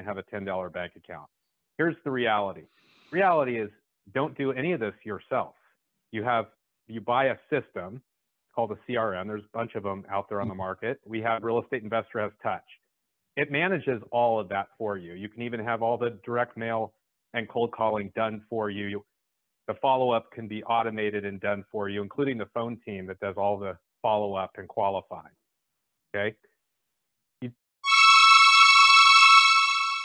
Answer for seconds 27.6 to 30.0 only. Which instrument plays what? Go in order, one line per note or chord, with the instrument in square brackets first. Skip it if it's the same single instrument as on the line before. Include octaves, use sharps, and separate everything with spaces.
[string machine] C#6 E6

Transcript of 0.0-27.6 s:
have a $10 bank account. Here's the reality. Reality is don't do any of this yourself. You have you buy a system called a CRM. There's a bunch of them out there on the mm-hmm. market. We have Real Estate Investor has Touch. it manages all of that for you. You can even have all the direct mail and cold calling done for you. The follow up can be automated and done for you, including the phone team that does all the follow up and qualifying. Okay. You